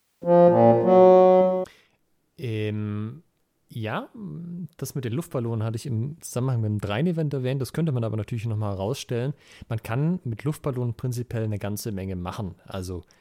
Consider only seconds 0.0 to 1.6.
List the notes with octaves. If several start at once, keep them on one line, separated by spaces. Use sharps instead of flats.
F3
A#2
F#3